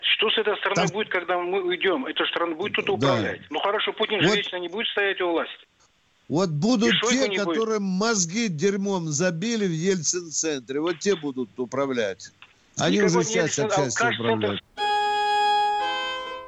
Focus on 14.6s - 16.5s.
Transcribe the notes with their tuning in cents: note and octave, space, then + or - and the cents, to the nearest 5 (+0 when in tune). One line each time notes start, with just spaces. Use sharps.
G#4 +0 G#5 +0
E4 +0 C5 -20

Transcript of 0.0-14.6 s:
Что с этой страной Там- будет, когда мы уйдем? Эта страна будет тут Да. управлять. Ну хорошо, Путин же Вот- вечно не будет стоять у власти. Вот будут И те, не будет. мозги дерьмом забили в Ельцин-центре, вот те будут управлять. Они Никакой уже часть Ельцин, отчасти центр управляют.